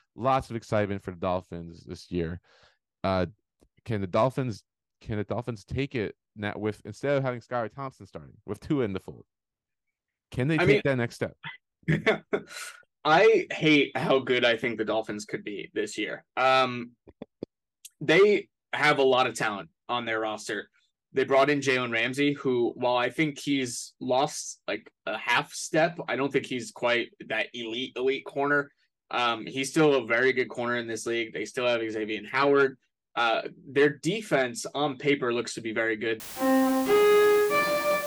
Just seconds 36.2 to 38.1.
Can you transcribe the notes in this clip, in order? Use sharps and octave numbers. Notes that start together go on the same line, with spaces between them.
C4
G#4
D5